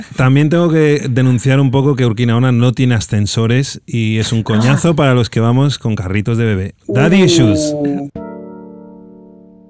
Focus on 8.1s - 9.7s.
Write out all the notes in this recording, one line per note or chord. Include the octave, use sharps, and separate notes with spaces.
F#3 A3 D4 A#4 E5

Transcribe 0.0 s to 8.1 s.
también tengo que denunciar un poco que Urquinaona no tiene ascensores y es un coñazo para los que vamos con carritos de bebé. Daddy Issues.